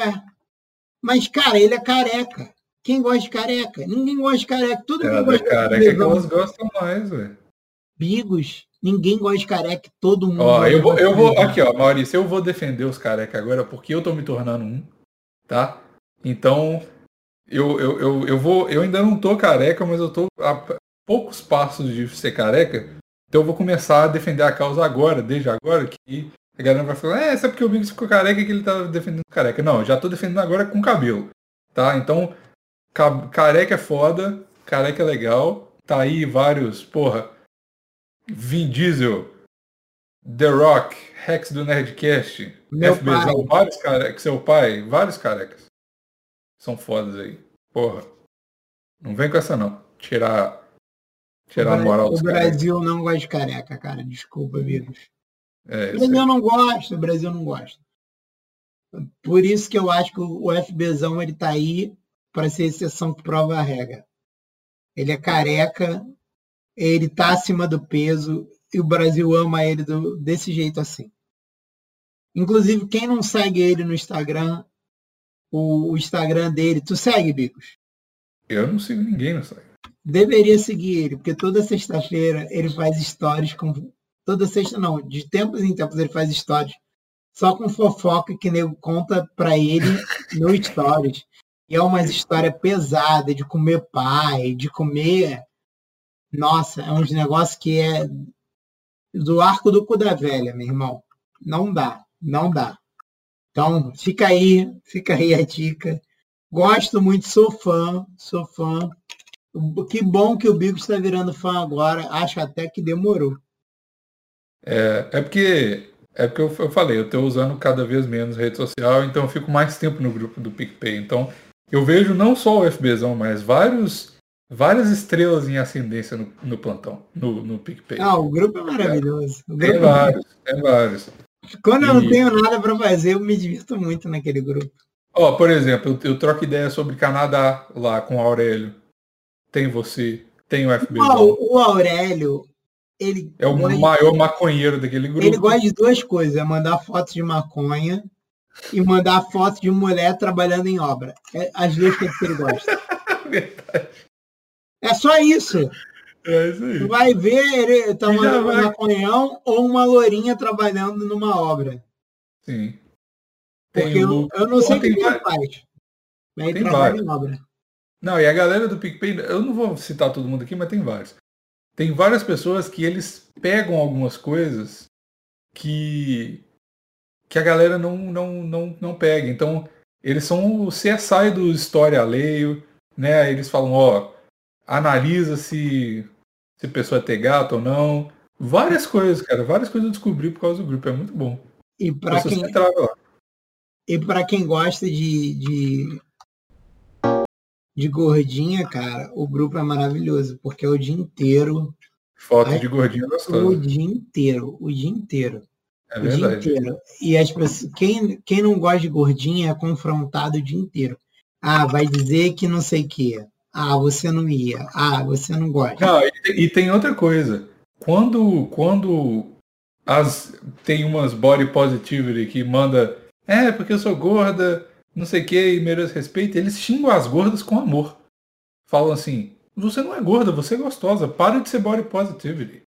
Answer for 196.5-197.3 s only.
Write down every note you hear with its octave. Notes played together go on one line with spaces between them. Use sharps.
A#2 A#3 C#4 G4